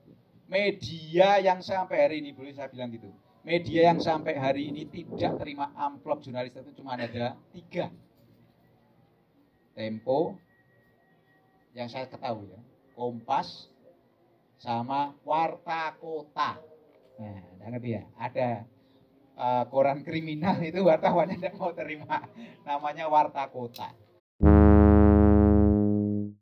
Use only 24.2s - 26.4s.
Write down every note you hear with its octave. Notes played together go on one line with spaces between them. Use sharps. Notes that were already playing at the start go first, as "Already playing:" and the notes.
D#2 G#2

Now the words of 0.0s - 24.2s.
Media yang sampai hari ini boleh saya bilang gitu. Media yang sampai hari ini tidak terima amplop jurnalis itu cuma ada tiga. Tempo, yang saya ketahui ya. Kompas, sama Warta Kota. Nah, ngerti ya? Ada uh, koran kriminal itu wartawannya tidak mau terima. Namanya Warta Kota.